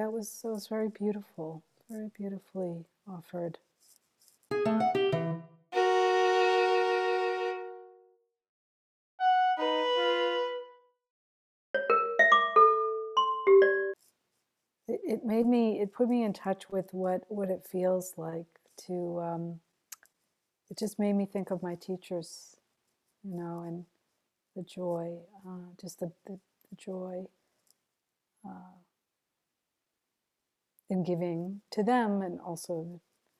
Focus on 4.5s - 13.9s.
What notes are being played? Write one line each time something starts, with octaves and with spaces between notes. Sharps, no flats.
G#4
A3
F#5
G4
E3
F#4 A#4
F#5
D#4 B4
F4
C#5
A#4
E5
D6
A4
C6
G4
D5